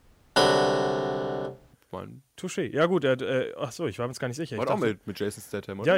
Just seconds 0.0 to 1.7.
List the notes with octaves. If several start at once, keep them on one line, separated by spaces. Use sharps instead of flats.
C2 D3 F#3 B5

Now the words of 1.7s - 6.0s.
meine, Touché. Ja gut, er hat, äh, ach so, ich war mir jetzt gar nicht sicher. war auch mit, mit Jason Statham, Ja, oder?